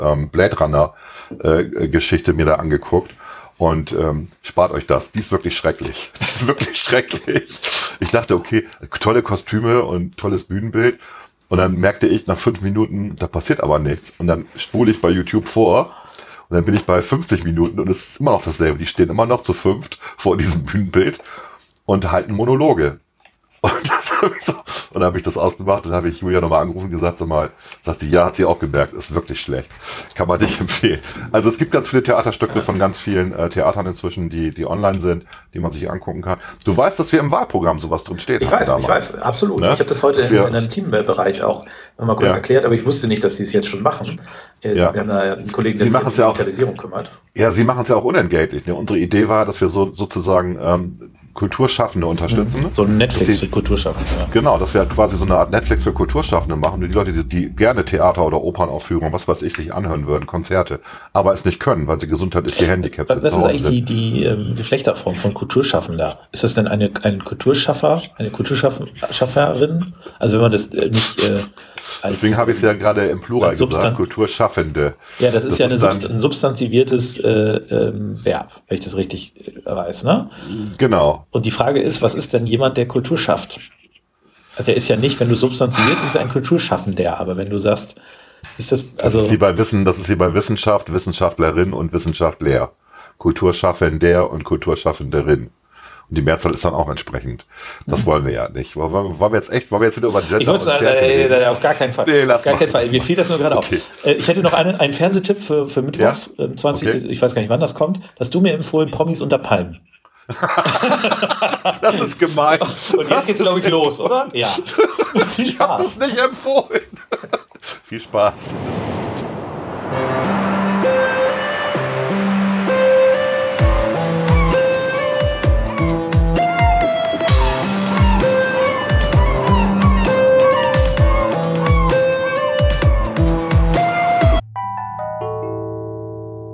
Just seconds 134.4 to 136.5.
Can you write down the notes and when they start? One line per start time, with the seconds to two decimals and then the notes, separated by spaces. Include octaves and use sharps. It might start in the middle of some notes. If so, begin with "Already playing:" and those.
Already playing: A2
134.56 G5 B5
134.63 G3
134.77 F#5 A5
134.92 E3
134.99 D#5 F#5
135.21 A2 F#4 A4
135.43 E4 G4
135.50 A2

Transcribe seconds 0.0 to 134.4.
ähm, Blade Runner-Geschichte mir da angeguckt. Und ähm, spart euch das. Die ist wirklich schrecklich. Die ist wirklich schrecklich. Ich dachte, okay, tolle Kostüme und tolles Bühnenbild. Und dann merkte ich nach fünf Minuten, da passiert aber nichts. Und dann spule ich bei YouTube vor. Und dann bin ich bei 50 Minuten und es ist immer noch dasselbe. Die stehen immer noch zu fünft vor diesem Bühnenbild und halten Monologe. Und, das hab ich so, und dann habe ich das ausgemacht und habe ich Julia nochmal angerufen und gesagt, sag mal, sagt sie, ja, hat sie auch gemerkt, ist wirklich schlecht. Kann man nicht empfehlen. Also es gibt ganz viele Theaterstücke von ganz vielen äh, Theatern inzwischen, die, die online sind, die man sich angucken kann. Du weißt, dass wir im Wahlprogramm sowas drin steht. Ich weiß, ich weiß, absolut. Ne? Ich habe das heute in, in einem Teambereich auch mal kurz Ja. erklärt, aber ich wusste nicht, dass sie es jetzt schon machen. Äh, Ja. Wir haben da einen Kollegen, Sie der sich machen's um ja auch- Digitalisierung kümmert. Ja, sie machen es ja auch unentgeltlich. Ne? Unsere Idee war, dass wir so sozusagen ähm, Kulturschaffende unterstützen. So ein Netflix sie- für Kulturschaffende. Ja. Genau, dass wir quasi so eine Art Netflix für Kulturschaffende machen. Die Leute, die, die gerne Theater- oder Opernaufführungen, was weiß ich, sich anhören würden, Konzerte, aber es nicht können, weil sie gesundheitlich gehandicapt sind. Zu ist eigentlich sind. die, die ähm, Geschlechterform von Kulturschaffender? Ist das denn eine, ein Kulturschaffer, eine Kulturschafferin? Also wenn man das äh, nicht äh, Deswegen habe ich es ja gerade im Plural gesagt, Substan- Kulturschaffende. Ja, das ist ja eine dann- Subst ein substantiviertes äh, ähm, Verb, wenn ich das richtig äh, weiß. Ne? Genau. Und die Frage ist, was ist denn jemand, der Kultur schafft? Also der ist ja nicht, wenn du substantivierst, ist er ein Kulturschaffender. Aber wenn du sagst, ist das, Das also ist wie bei Wissen, das ist wie bei Wissenschaft, Wissenschaftlerin und Wissenschaftler. Kulturschaffender und Kulturschaffenderin. Und die Mehrzahl ist dann auch entsprechend. Das wollen wir ja nicht. Wollen wir, wollen wir jetzt echt, wollen wir jetzt wieder über Gender ich und sagen, äh, äh, auf gar keinen Fall. Nee, lass auf gar mal. keinen Fall. Mir fiel das nur gerade Okay. auf. Äh, ich hätte noch einen, einen Fernsehtipp für, für Mittwochs, Ja? ähm, 20, Okay. ich weiß gar nicht, wann das kommt. Hast du mir empfohlen, Promis unter Palmen. Das ist gemein. Und jetzt geht's, glaube ich, los, oder? Ja. Viel Ich habe Spaß. das nicht empfohlen. Viel Spaß.